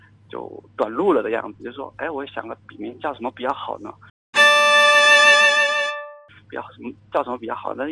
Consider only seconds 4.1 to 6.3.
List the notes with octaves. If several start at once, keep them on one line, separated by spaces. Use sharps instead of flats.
D5 A5